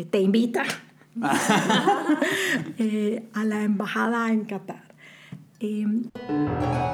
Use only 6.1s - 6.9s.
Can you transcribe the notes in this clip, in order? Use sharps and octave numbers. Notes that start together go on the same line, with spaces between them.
B3
D3
E1
B2 C#5 G5
F#5 G#5